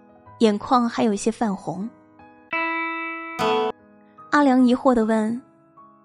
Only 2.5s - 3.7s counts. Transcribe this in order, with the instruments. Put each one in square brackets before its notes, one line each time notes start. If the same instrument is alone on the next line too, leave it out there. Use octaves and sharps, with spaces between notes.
[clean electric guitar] E4
[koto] A3 B3